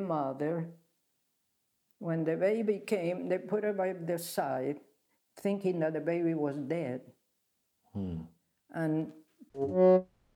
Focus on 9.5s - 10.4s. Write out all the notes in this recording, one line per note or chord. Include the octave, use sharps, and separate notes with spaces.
C#3
G2
F#3